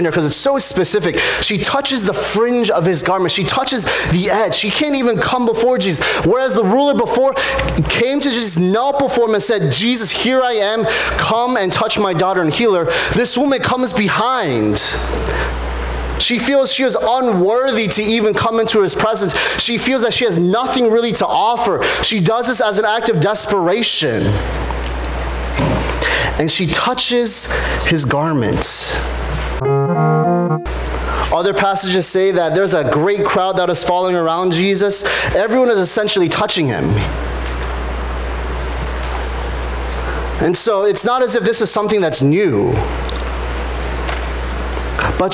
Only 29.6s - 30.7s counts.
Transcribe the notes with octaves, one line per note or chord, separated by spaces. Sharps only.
C3
C#3 G#4
F3
D#3 A#3
F3 F4
D#3